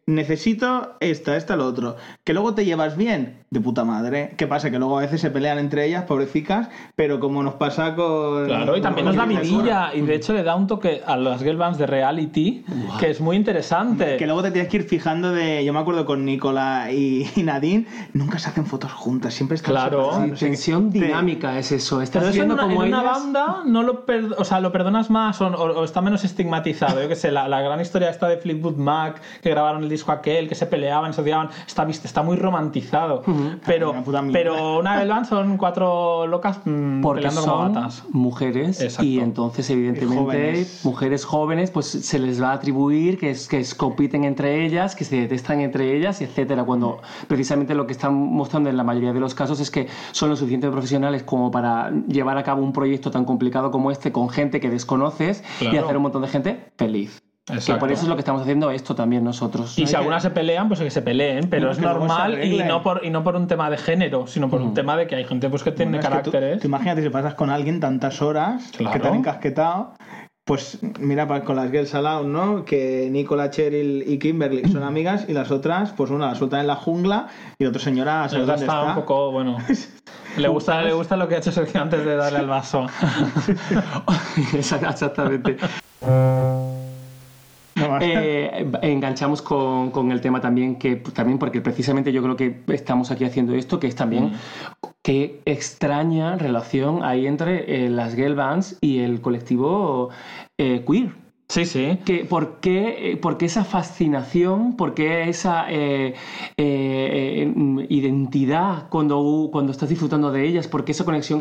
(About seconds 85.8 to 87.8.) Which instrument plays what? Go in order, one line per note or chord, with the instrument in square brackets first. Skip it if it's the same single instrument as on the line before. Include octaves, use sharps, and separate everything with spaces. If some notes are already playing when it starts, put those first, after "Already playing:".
[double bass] C3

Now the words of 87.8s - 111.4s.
Eh, enganchamos con, con el tema también, que también porque precisamente yo creo que estamos aquí haciendo esto, que es también qué extraña relación hay entre eh, las girl bands y el colectivo eh, queer. Sí, sí. Que, ¿por, qué, eh, por qué esa fascinación? ¿Por qué esa eh, eh, mm, identidad cuando, cuando estás disfrutando de ellas? ¿Por qué esa conexión